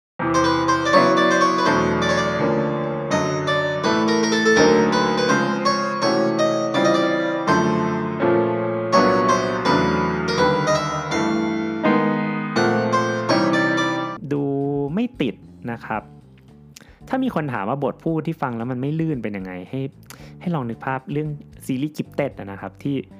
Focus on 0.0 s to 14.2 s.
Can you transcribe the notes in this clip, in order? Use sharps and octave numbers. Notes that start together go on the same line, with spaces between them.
E2 C3 E3
C5
B4
C5
D5
C#3 F#3 B3 E4 C#5
D5
C5
C#5
B4
E2 B2 F#3 A3 D4 C5
D5
C#5
D5
D2 D3 F3 A#3 C#4
F#2 D3 F#3 D#5
D5
A2 E3 A3 B4
A#4
A#4
A4
A4
D2 D3 F#3 A#3 D#4 A#4
B4
B4
C#3 F3 G#3 C4 C5
C#5
C3 E3 A3 C#4 F#4 C#5
D#5
C#3 E3 G3 C4 F4 D5
D#5
D5
F#2 D3 F3 A3 C5
A#2 F3 A3 C#4
C2 A#2 F#3 B3 D4 C#5
C5
E2 C#3 F#3 A3 D4 B4
A#4
D#2 D3 G3 B4
D#5
E5
G2 E3 A3 F5
D#3 G#3 B3 D#4
A#2 F3 A3 C4 F#5
C5
C3 E3 G3 C4 D#4 C#5
D5
D5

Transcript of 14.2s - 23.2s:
ดูไม่ติดนะครับถ้ามีคนถามว่าบทพูดที่ฟังแล้วมันไม่ลื่นเป็นยังไงให้ให้ลองนึกภาพเรื่อง ซีรีส์ Gifted นะครับที่